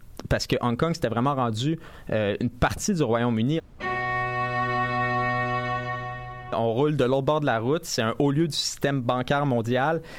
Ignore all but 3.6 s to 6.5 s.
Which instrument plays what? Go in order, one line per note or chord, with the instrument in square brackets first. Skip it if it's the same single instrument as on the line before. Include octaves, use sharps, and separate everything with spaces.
[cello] B2 F#4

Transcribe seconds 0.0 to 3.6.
parce que Hong Kong c'était vraiment rendu euh, une partie du Royaume-Uni.